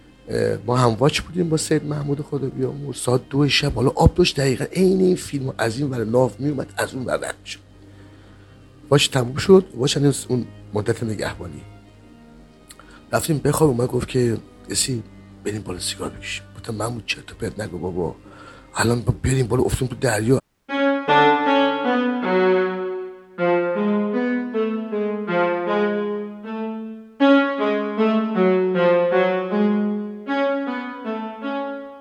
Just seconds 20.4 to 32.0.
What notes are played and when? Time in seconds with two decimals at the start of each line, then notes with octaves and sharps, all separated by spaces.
20.70 C#4
21.08 D3 D4
21.46 C#4
21.85 B3
22.24 F#3
23.38 F3
23.76 G#3
24.14 B3
24.53 A3
24.91 G#3
25.29 F3
25.68 G#3
26.44 A3
27.21 C#4
27.59 G#3
27.98 A3
28.36 F#3
28.74 F3
29.12 F#3
29.51 G#3
30.28 C#4
30.66 B3
31.04 A3
31.42 C#4